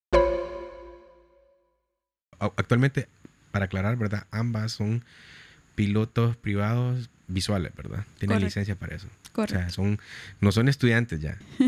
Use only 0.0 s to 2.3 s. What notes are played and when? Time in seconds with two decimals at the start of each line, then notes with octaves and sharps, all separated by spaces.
0.13 A1 F4 C5 C#5 B5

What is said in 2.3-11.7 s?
Actualmente, para aclarar, ¿verdad? Ambas son pilotos privados visuales, ¿verdad? Tienen licencia para eso. Correcto. O sea, son, no son estudiantes ya.